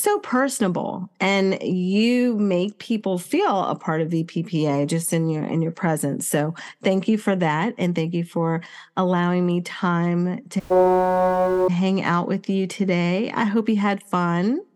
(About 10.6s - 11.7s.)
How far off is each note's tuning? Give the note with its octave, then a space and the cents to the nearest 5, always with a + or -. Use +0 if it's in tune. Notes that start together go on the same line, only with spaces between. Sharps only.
F#3 -15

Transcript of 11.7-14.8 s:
hang out with you today. I hope you had fun.